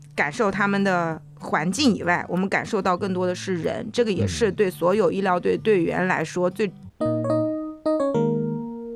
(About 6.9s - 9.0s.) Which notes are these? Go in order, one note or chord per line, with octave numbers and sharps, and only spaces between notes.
A#2 A#3 D#4 D#5
C#5
D#4 D#5
D#4 D#5
C#4 C#5
D#3 G#3 A#3 A#4